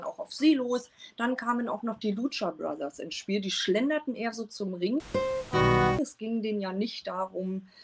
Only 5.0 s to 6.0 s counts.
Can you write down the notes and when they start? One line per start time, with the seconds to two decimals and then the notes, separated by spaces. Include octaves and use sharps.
5.14 C5
5.53 B1 D#3 G3 B3 F#4